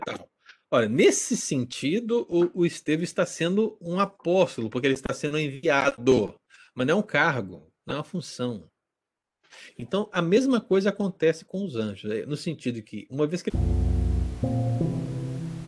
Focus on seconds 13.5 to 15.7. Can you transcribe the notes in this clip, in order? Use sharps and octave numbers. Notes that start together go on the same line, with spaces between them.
B1 F2
A#2 C4
C3 E3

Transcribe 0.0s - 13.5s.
Tal. Olha, nesse sentido, o, o Estevão está sendo um apóstolo, porque ele está sendo enviado, mas não é um cargo, não é uma função. Então, a mesma coisa acontece com os anjos, é, no sentido que, uma vez que